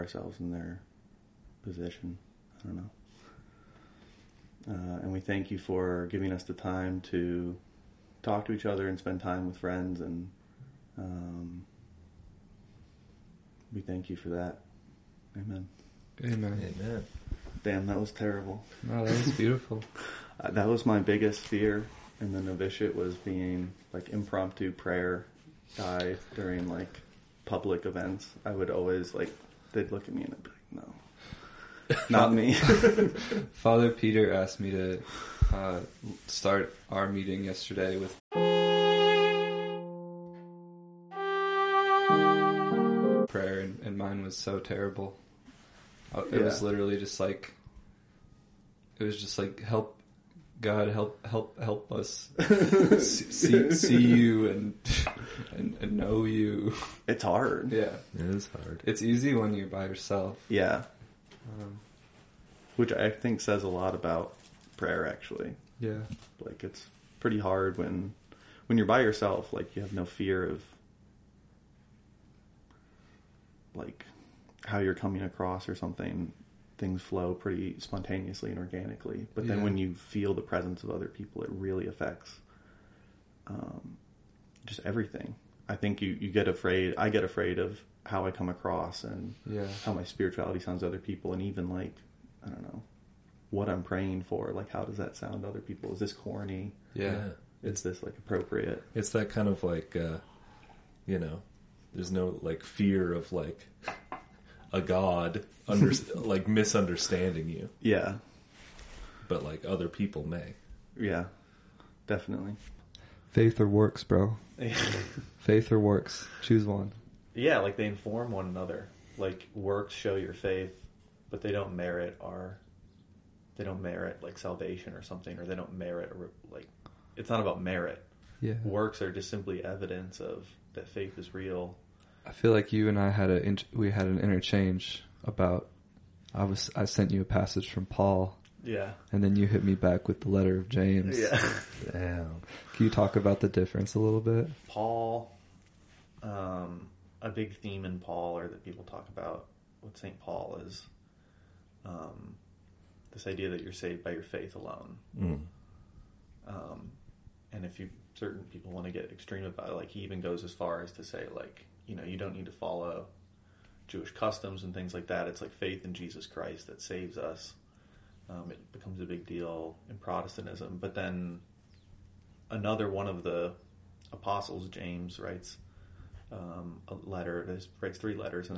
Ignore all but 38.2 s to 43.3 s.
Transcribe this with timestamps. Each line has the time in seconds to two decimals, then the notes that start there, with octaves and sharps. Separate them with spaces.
38.35 F3 G#4
41.15 G4
42.09 D#3 G3
42.71 G3 A#3
43.03 G#3 C4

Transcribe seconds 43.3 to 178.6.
prayer, and, and mine was so terrible. Uh, It was literally just like, it was just like help, God help help help us see, see see you and, and and know you. it's hard. Yeah, It is hard. it's easy when you're by yourself. Yeah, Um, which I think says a lot about prayer. Actually, yeah, like it's pretty hard when when you're by yourself. Like you have no fear of like how you're coming across or something. Things flow pretty spontaneously and organically. But then Yeah. when you feel the presence of other people, it really affects um, just everything. I think you, you get afraid. I get afraid of how I come across and yeah, how my spirituality sounds to other people, and even like I don't know what I'm praying for. Like, how does that sound to other people? Is this corny? yeah. Is this like appropriate? It's that kind of like, uh, you know, there's no like fear of like a god under like misunderstanding you, Yeah, but like other people may. yeah, definitely. Faith or works, bro. Faith or works. Choose one. Yeah, like they inform one another. Like works show your faith, but they don't merit our. They don't merit like salvation or something, or they don't merit a re- like. It's not about merit. Yeah. Works are just simply evidence of that faith is real. I feel like you and I had a in- we had an interchange about I was I sent you a passage from Paul Yeah. and then you hit me back with the letter of James. Yeah. Damn. Can you talk about the difference a little bit? Paul, um, a big theme in Paul, or that people talk about with St. Paul, is um, this idea that you're saved by your faith alone. Mm. Um, and if you certain people want to get extreme about it, like he even goes as far as to say, like, you know, you don't need to follow Jewish customs and things like that. It's like faith in Jesus Christ that saves us. Um, it becomes a big deal in Protestantism. But then another one of the apostles, James, writes um, a letter. He writes three letters, and